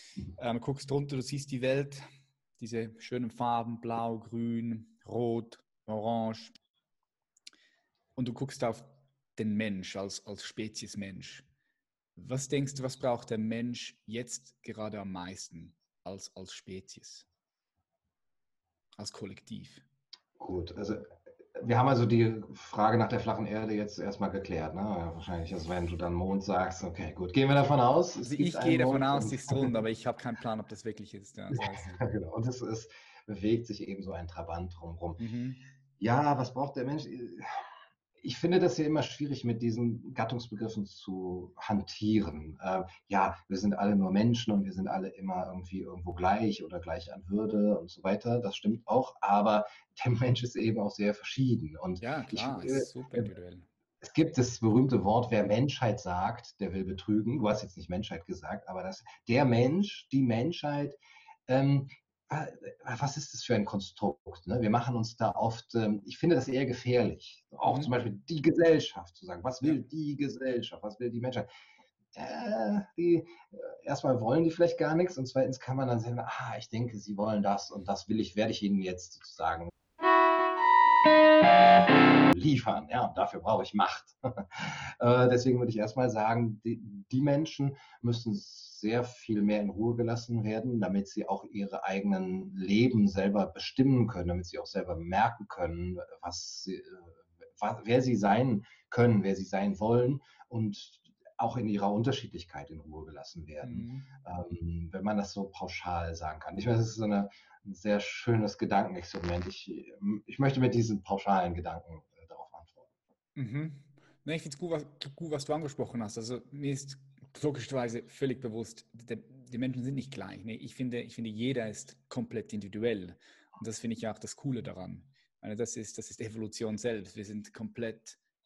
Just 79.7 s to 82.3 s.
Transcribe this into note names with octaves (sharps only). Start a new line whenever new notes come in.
E4 F#4
A#5 B5
D#4
F#2 D5 F5 G#5
D3 C4 F4 A4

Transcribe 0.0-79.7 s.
ähm, guckst drunter, du siehst die Welt, diese schönen Farben, blau, grün, rot, orange. Und du guckst auf den Mensch als, als Spezies Mensch. Was denkst du, was braucht der Mensch jetzt gerade am meisten als, als Spezies, als Kollektiv? Gut, also wir haben also die Frage nach der flachen Erde jetzt erstmal geklärt. Ne? Wahrscheinlich, also wenn du dann Mond sagst, okay, gut, gehen wir davon aus. Also ich gehe davon aus, es ist rund, aber ich habe keinen Plan, ob das wirklich ist. Ja, das heißt. genau. Und es, es bewegt sich eben so ein Trabant drumherum. Mhm. Ja, was braucht der Mensch? Ich finde das ja immer schwierig, mit diesen Gattungsbegriffen zu hantieren. Äh, ja, wir sind alle nur Menschen und wir sind alle immer irgendwie irgendwo gleich oder gleich an Würde und so weiter. Das stimmt auch, aber der Mensch ist eben auch sehr verschieden. Und ja, klar, ich, ist super individuell. Es gibt das berühmte Wort, wer Menschheit sagt, der will betrügen. Du hast jetzt nicht Menschheit gesagt, aber das, der Mensch, die Menschheit, ähm, äh, was ist das für ein Konstrukt? Ne? Wir machen uns da oft, ähm, ich finde das eher gefährlich. Auch mhm. zum Beispiel die Gesellschaft zu sagen, was will die Gesellschaft, was will die Menschheit? Äh, die, äh, erstmal wollen die vielleicht gar nichts und zweitens kann man dann sagen, ah, ich denke, sie wollen das und das will ich, werde ich ihnen jetzt sozusagen